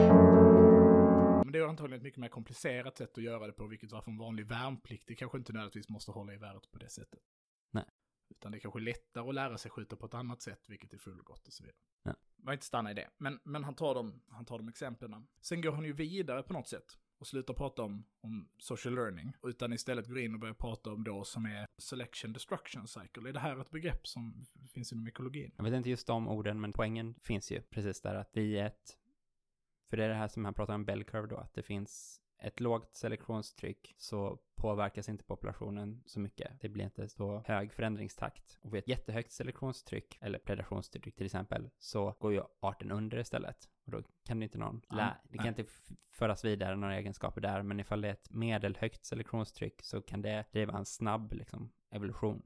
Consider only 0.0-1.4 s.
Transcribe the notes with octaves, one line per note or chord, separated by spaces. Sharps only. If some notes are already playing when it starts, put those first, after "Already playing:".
Already playing: F2 A3
F#2
A3
A3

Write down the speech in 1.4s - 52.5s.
Men det är antagligen ett mycket mer komplicerat sätt att göra det på, vilket varför en vanlig värnpliktig kanske inte nödvändigtvis måste hålla geväret på det sättet. Nej. Utan det är kanske lättare att lära sig skjuta på ett annat sätt, vilket är fullgott och så vidare. Ja. Man inte stanna i det. Men, men han, tar de, han tar de exemplen. Sen går han ju vidare på något sätt och slutar prata om, om social learning. Utan istället går in och börjar prata om då som är selection destruction cycle. Är det här ett begrepp som finns inom ekologin? Jag vet inte just de orden, men poängen finns ju precis där att vi är ett... För det är det här som han pratar om bell curve då, att det finns ett lågt selektionstryck så påverkas inte populationen så mycket. Det blir inte så hög förändringstakt. Och vid ett jättehögt selektionstryck, eller predationstryck till exempel, så går ju arten under istället. Och då kan det inte någon Ja, lä- det kan inte föras vidare några egenskaper där, men ifall det är ett medelhögt selektionstryck så kan det driva en snabb liksom evolution.